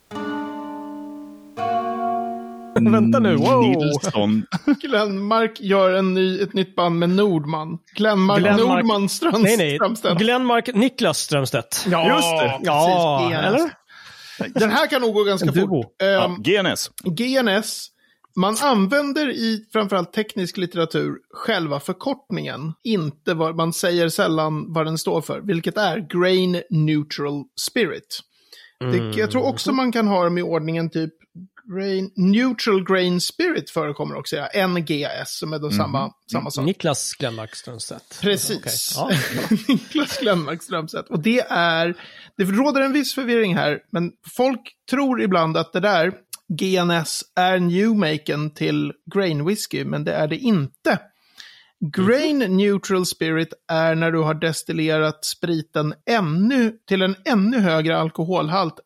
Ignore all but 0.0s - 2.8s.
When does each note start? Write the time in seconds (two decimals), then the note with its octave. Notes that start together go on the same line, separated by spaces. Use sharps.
0.11 G#3 D4
1.57 A#3 F4 F#4